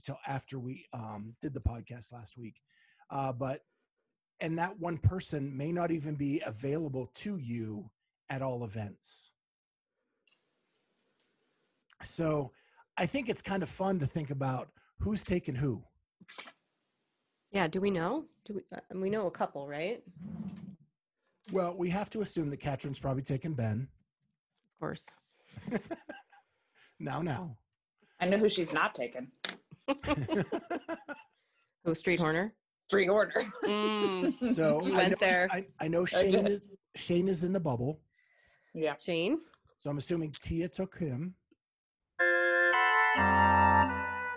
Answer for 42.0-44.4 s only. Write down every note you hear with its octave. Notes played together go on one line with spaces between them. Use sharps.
F4 C5 G#6 A6
A4 F#5 A5 B5 C6
F2 G3 A5 A#5
B4